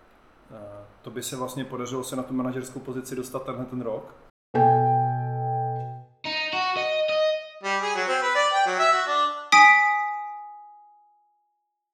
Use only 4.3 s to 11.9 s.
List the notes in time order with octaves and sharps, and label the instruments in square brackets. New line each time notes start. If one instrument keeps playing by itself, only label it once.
[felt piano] B2 B3 A4 G5 G#5
[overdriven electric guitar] D#4
F#4
D#5
D#5
[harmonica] G3
G#4
F#3
C4
B4
D5
G5
F#3
E5
F#4
D4
[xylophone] G#5 D#6 B6 D7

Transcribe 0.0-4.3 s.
to by se vlastně podařilo se na tu manažerskou pozici dostat tenhle ten rok,